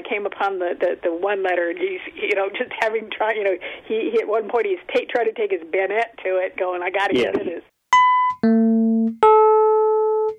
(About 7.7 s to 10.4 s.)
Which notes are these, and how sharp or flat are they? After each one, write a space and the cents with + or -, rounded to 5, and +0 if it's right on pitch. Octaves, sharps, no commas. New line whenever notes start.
B5 +25
A3 +40
A4 -25